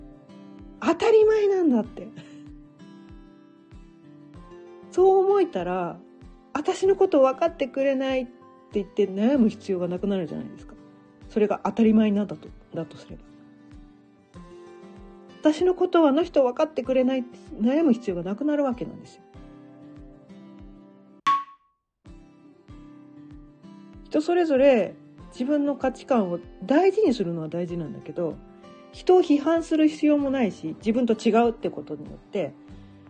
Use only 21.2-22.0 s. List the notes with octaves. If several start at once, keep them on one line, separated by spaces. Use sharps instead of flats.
C#6